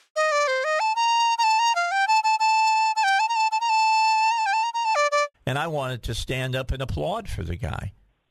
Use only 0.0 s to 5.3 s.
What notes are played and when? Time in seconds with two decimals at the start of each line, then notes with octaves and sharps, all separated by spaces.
0.16 D#5
0.32 D5
0.47 C5
0.64 D#5
0.80 A5
0.96 A#5
1.38 A#5
1.44 A5
1.59 A#5
1.75 F5
1.91 G5
2.07 A5
2.24 A5
2.39 A5
2.96 A5
3.03 G5
3.19 A5
3.29 A#5
3.36 A5
3.51 A5
3.60 A#5
3.69 A5
4.31 A#5
4.38 A5
4.46 G5
4.53 A5
4.63 A#5
4.74 A#5
4.85 A5
4.95 D5
5.11 D5